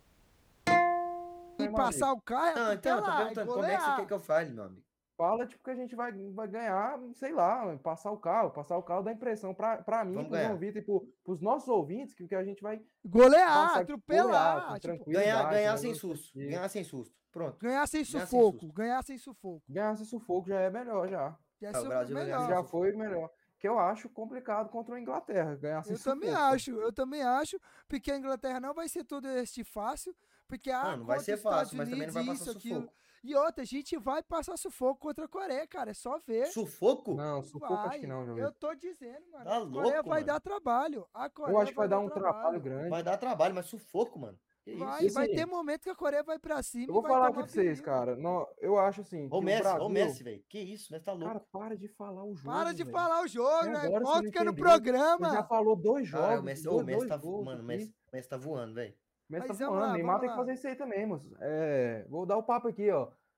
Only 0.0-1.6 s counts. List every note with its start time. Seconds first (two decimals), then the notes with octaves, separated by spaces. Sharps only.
0.67 F4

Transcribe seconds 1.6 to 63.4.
né, passar amigo? o carro é Não, então, eu tô perguntando como é que você golear. quer que eu fale, meu amigo. Fala, tipo, que a gente vai, vai ganhar, sei lá, passar o carro. Passar o carro dá impressão pra, pra mim, Vamos pro ganhar. João Vitor e pro, pros nossos ouvintes, que, que a gente vai Golear, passar, atropelar. tipo, Ganhar, ganhar né, sem não- susto. e- Ganhar sem susto. Pronto. ganhar sem Ganhar sem sufoco. ganhar sem sufoco. Ganhar esse sufoco já é melhor, já. Já é Ah, o Brasil ganhar melhor. sem Já foi melhor. Que eu acho complicado contra a Inglaterra, ganhar Eu também sufoco. acho, eu também acho, porque a Inglaterra não vai ser todo este fácil, porque ah, Não, vai ser fácil, mas também não vai Unidos, passar isso, aquilo. sufoco. E outra, a gente vai passar sufoco contra a Coreia, cara, é só ver. Sufoco? Não, sufoco acho que não, eu tô dizendo, mano. Tá a Coreia louco, vai mano. dar trabalho. A Coreia Eu acho que vai dar um trabalho. trabalho grande. Vai dar trabalho, mas sufoco, mano. Vai, vai Assim, ter momento que a Coreia vai pra cima Eu vou e vai falar aqui pra vocês, perigo. cara. Não, eu acho assim. Ô Messi, o Brasil... ô Messi, velho. Que isso, Messi tá louco. Cara, para de falar o jogo. Para de velho. falar o jogo, Até né? não que é no. Você já programa. falou dois jogos. Cara, o Messi, ô, dois, o Messi tá, gols mano. Messi, Messi tá voando, velho. Messi Mas tá voando. lá, Neymar tem que fazer isso aí também, moço. É, vou dar o papo aqui, ó.